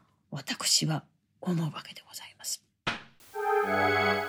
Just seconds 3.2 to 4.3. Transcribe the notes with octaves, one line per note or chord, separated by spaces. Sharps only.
G#4 A4 G5
G2 G#4 E5 F#5 G#6 C#7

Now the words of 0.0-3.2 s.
私は思うわけでございます。